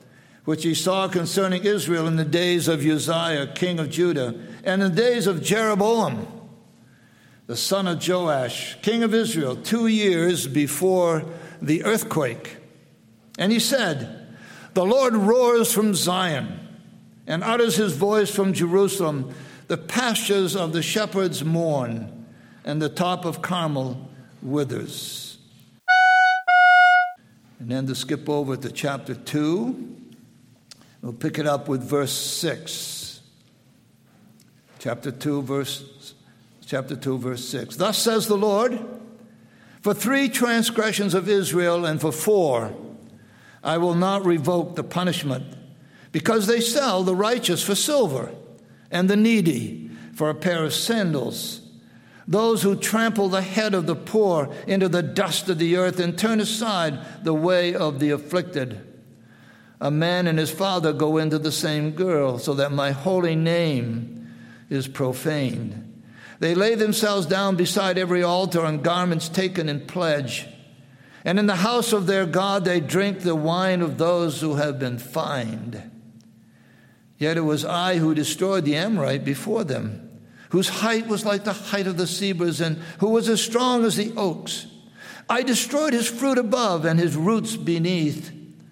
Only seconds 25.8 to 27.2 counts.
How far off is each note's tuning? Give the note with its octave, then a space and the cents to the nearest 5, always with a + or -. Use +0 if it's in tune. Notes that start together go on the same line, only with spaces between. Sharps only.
F#5 +5
F#5 -40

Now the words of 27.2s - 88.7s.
And then to skip over to chapter 2, we'll pick it up with verse 6. Chapter 2, verse, chapter 2, verse 6. Thus says the Lord, for three transgressions of Israel and for four, I will not revoke the punishment, because they sell the righteous for silver and the needy for a pair of sandals those who trample the head of the poor into the dust of the earth and turn aside the way of the afflicted. A man and his father go into the same girl, so that my holy name is profaned. They lay themselves down beside every altar on garments taken in pledge. And in the house of their God they drink the wine of those who have been fined. Yet it was I who destroyed the Amorite before them whose height was like the height of the cedars, and who was as strong as the oaks. I destroyed his fruit above and his roots beneath.